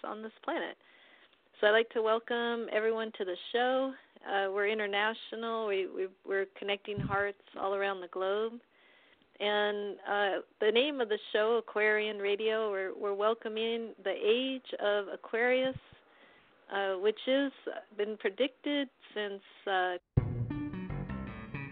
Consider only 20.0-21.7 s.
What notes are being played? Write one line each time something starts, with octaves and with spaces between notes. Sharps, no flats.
A#2
D4
F#3
F#1
C2
A2
C#3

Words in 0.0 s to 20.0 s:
on this planet. So I'd like to welcome everyone to the show. Uh, we're international. We, we we're connecting hearts all around the globe. And uh, the name of the show, Aquarian Radio, we're, we're welcoming the age of Aquarius, uh, which has been predicted since uh,